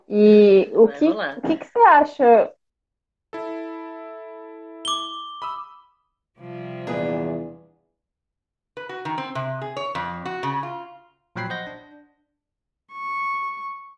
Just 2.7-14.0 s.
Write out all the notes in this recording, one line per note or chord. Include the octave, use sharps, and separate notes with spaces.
E4 A4
D6 G7
B5 D#6 E6
C3 F3 G3
E2 A#2 D4 G#4 B4
B4
F#4
D#3
C4
C3
G#4
C#5
F2
F#4
C#3
F4
A#2 F3 F#3 G5 B5 C7
C5 D#5 F#5 G6 A#6
D4
C#6